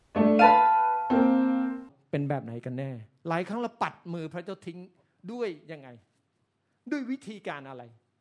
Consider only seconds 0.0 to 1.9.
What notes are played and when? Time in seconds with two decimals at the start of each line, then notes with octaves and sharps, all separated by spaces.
0.15 A3 D4
0.39 B4 F5 A5 B5 D#7
1.10 A#3 C4